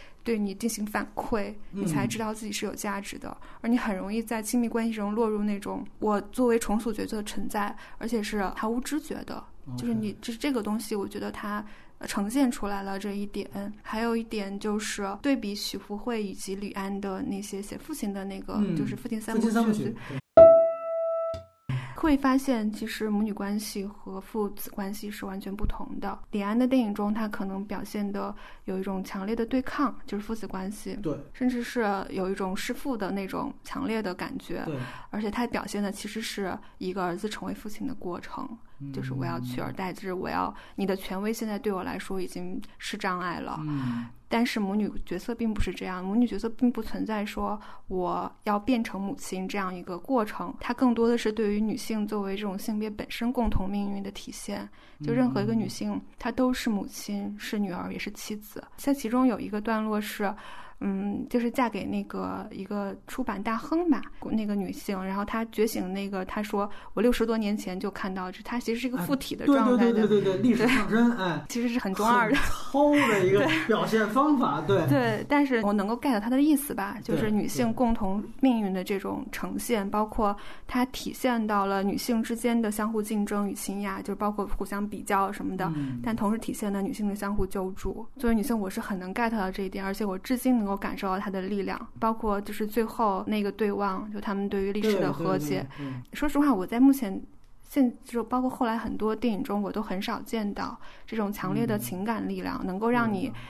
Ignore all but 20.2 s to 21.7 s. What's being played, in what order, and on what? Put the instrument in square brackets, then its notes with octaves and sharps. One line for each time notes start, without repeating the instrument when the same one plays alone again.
[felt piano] E5